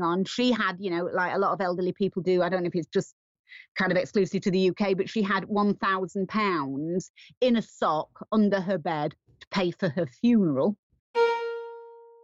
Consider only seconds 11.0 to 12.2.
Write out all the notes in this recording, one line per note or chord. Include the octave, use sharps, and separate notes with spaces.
A#4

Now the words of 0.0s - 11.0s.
on, she had, you know, like a lot of elderly people do. I don't know if it's just kind of exclusive to the UK, but she had £1,000 in a sock under her bed to pay for her funeral.